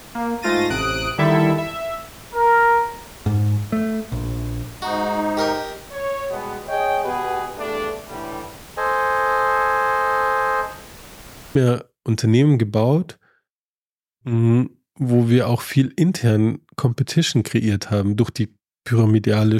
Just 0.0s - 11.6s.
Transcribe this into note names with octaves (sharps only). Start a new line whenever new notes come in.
A#3
G#2 A3 F4 A6 A#6 D#7
A1 C3 D#6 F#6 D7
D3 D#3 G3 E4 A4 E5
E5
A#4
G#2
A3
A#1
G#2 D#4 F#4
G4 A#4 D#5
C#5
B2 G3 G#3 B3
G#4 C#5 D#5 G5
B2 B3 G4 G#4 B4
E2 G2 A3 D4
A2 D3 E3 G3
A4 C5 D#5 G#5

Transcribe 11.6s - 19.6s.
ja Unternehmen gebaut, mhm, wo wir auch viel intern Competition kreiert haben durch die pyramidale